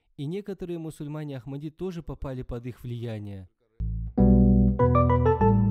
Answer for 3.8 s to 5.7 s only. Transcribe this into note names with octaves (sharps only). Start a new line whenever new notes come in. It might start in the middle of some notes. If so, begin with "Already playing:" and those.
Already playing: A1
B1 B2 G3 B3
E2 B2 B3 B4 B5
D5 D6
B4 B5
A4 A5
A1 A2 G3 A4 A5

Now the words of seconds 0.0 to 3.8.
и некоторые мусульмане Ахмади тоже попали под их влияние.